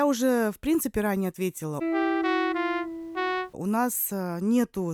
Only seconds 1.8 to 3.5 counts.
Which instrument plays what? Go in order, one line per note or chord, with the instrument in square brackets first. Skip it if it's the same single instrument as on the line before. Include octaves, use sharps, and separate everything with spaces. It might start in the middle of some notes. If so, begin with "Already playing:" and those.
Already playing: [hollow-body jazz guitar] E4
[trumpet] G4
F#4
F4
F#4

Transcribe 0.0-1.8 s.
уже, в принципе, ранее ответила.